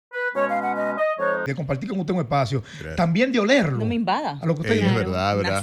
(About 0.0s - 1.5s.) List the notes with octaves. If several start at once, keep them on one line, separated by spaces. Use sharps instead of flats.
B4
B2 G#3 C#4 C#5
F5
F#5
D#5
D#5
F2 F3 G#3 D#4 C#5